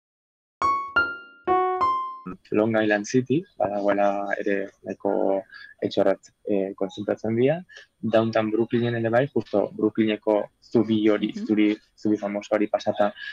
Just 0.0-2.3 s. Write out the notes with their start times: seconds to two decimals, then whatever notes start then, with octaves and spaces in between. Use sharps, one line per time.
0.62 C#6
0.96 F6
1.47 F#4
1.81 C6